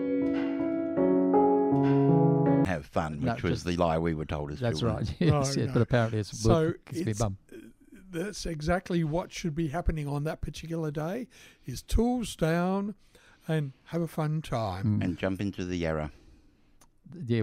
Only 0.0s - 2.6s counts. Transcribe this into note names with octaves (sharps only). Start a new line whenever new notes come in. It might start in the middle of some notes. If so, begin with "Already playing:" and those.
Already playing: F#3 C#4 B4
E4
E4
F#3 C#4
G#4
C#3
E3
E3 C#4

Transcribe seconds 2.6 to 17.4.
have fun, No, which was just- the lie we were told as That's children. right. Yes, No, yes, no. but apparently it's So worth Kiss Me it's- Bum. Uh, that's exactly what should be happening on that particular day is tools down and have a fun time. Mm. And jump into the Yarra Yeah,